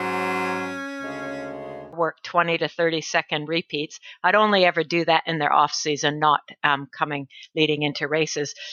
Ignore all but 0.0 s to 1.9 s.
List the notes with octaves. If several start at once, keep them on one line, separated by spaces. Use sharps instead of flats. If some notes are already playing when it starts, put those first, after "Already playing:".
Already playing: G#2 F#3 C#4
D2 C#3 G#3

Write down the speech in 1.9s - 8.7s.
work 20 to 30 second repeats i'd only ever do that in their off season not um, coming leading into races.